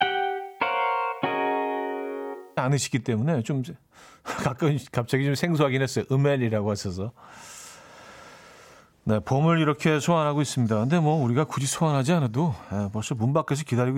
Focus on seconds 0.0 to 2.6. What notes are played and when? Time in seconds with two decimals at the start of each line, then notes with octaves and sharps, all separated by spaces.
0.01 G4 F#5 G5
0.61 A#4 C5 C#5 F5 F#5
1.23 C#4 F#4 G#4 A#4 D#5